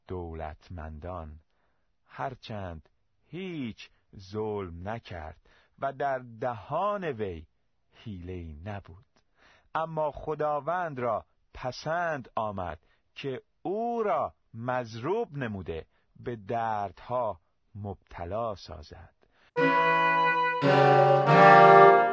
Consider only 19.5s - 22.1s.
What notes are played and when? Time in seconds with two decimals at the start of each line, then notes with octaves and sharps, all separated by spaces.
19.57 E3 C#4 B4
20.62 C#3 F#3 G3
21.27 D3 F3 G3 A#3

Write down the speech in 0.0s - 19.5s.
دولتمندان هرچند هیچ ظلم نکرد و در دهان وی حیله نبود. اما خداوند را پسند آمد که او را مضروب نموده به دردها مبتلا سازد.